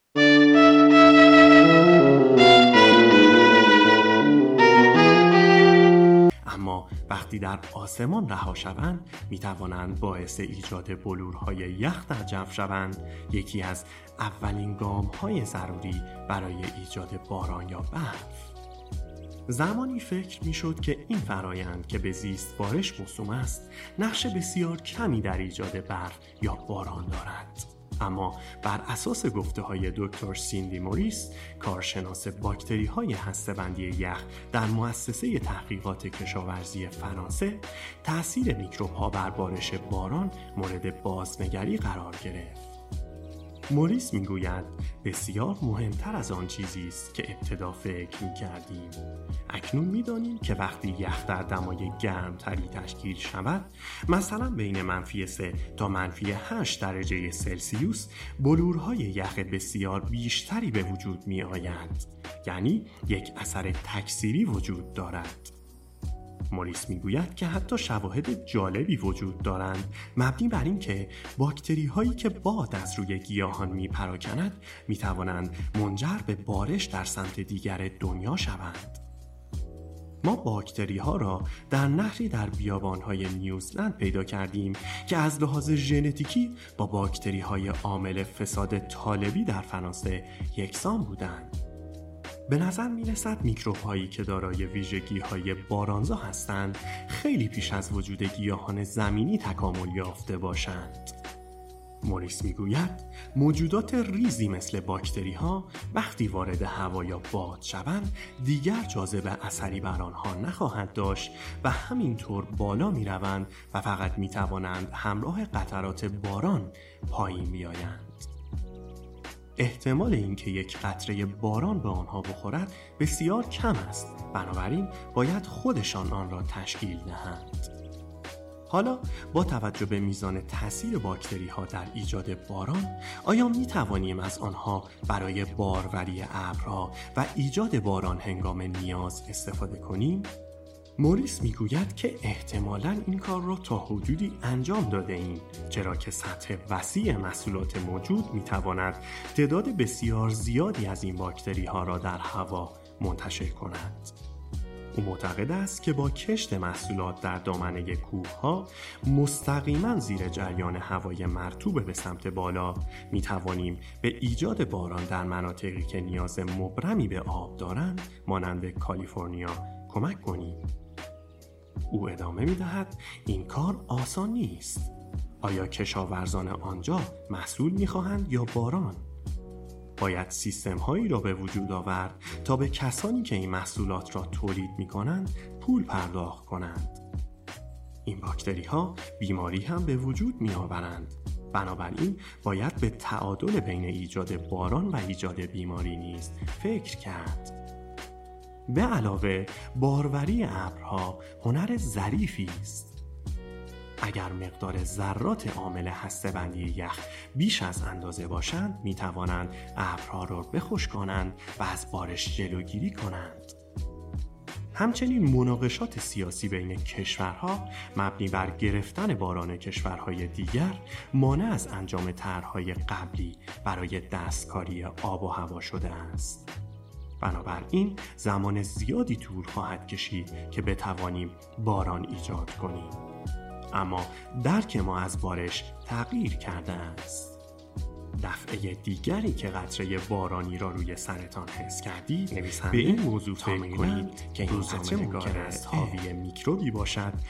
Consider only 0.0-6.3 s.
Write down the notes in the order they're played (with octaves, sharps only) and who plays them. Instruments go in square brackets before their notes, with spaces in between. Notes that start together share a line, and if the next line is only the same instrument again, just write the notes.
[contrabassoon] D3 [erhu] D5
[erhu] E5
E5
[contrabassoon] E3
F3
C#3
C3
[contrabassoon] B2 [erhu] F5
[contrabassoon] A2 [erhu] B4
[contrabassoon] A#2
[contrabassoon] G#2 [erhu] B4
[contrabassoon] A#2
A2
G#2
A2
A2
D3
C3
[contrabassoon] B2 [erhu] A#4
[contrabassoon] B2
[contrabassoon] E3 [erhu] G#4
[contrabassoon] F3
[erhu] G4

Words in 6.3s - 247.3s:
اما وقتی در آسمان رها شوند می توانند باعث ایجاد بلورهای یخ در جو شوند. یکی از اولین گام های ضروری برای ایجاد باران یا برف. زمانی فکر می شد که این فرایند که به زیست بارش موسوم است نقش بسیار کمی در ایجاد برف یا باران دارد. اما بر اساس گفته های دکتر سیندی موریس کارشناس باکتری های هسته‌بندی یخ در مؤسسه تحقیقات کشاورزی فرانسه تاثیر میکروب ها بر بارش باران مورد بازنگری قرار گرفت. موریس می‌گوید بسیار مهمتر از آن چیزی است که ابتدا فکر می کردیم. اکنون می‌دانیم که وقتی یخ در دمای گرمتری تشکیل شود مثلا بین منفی 3 تا منفی 8 درجه سلسیوس بلورهای یخ بسیار بیشتری به وجود می آید. یعنی یک اثر تکثیری وجود دارد. موریس می‌گوید که حتی شواهد جالبی وجود دارند مبنی بر اینکه باکتری هایی که باد از روی گیاهان می توانند منجر به بارش در سمت دیگر دنیا شوند. ما باکتری ها را در نهری در بیابان های نیوزلند پیدا کردیم که از لحاظ ژنتیکی با باکتری های عامل فساد طالبی در فرانسه یکسان بودند. به نظر می رسد میکروب هایی که دارای ویژگی های بارانزا هستند خیلی پیش از وجود گیاهان زمینی تکامل یافته باشند. موریس می‌گوید موجودات ریزی مثل باکتری ها وقتی وارد هوا یا باد شوند دیگر جاذبه اثری بر آنها نخواهند داشت و همینطور بالا می روند و فقط می توانند همراه قطرات باران پایین بیایند. احتمال اینکه یک قطره باران به آنها بخورد بسیار کم است بنابراین باید خودشان آن را تشکیل دهند حالا با توجه به میزان تاثیر باکتری ها در ایجاد باران آیا می توانیم از آنها برای باروری ابرها و ایجاد باران هنگام نیاز استفاده کنیم؟ موریس می‌گوید که احتمالا این کار را تا حدودی انجام داده ایم چرا که سطح وسیع محصولات موجود می‌تواند تعداد بسیار زیادی از این باکتری ها را در هوا منتشر کند. او معتقد است که با کشت محصولات در دامنه کوه ها مستقیما زیر جریان هوای مرتوب به سمت بالا می توانیم به ایجاد باران در مناطقی که نیاز مبرمی به آب دارند مانند کالیفرنیا کمک کنیم. او ادامه می دهد این کار آسان نیست آیا کشاورزان آنجا محصول می خواهند یا باران؟ باید سیستم هایی را به وجود آورد تا به کسانی که این محصولات را تولید می کنند پول پرداخت کنند. این باکتری ها بیماری هم به وجود می آورند. بنابراین باید به تعادل بین ایجاد باران و ایجاد بیماری نیز فکر کرد. به علاوه باروری ابرها هنر ظریفی است اگر مقدار ذرات عامل هسته‌بندی یخ بیش از اندازه باشند می توانند ابرها را بخشکانند و از بارش جلوگیری کنند همچنین مناقشات سیاسی بین کشورها مبنی بر گرفتن باران کشورهای دیگر مانع از انجام طرحهای قبلی برای دستکاری آب و هوا شده است. بنابراین زمان زیادی طول خواهد کشید که بتوانیم باران ایجاد کنیم. اما درک ما از بارش تغییر کرده است. دفعه دیگری که قطره بارانی را روی سرتان حس کردید به این موضوع فکر کنید که این قطره ممکن است حاوی میکروبی باشد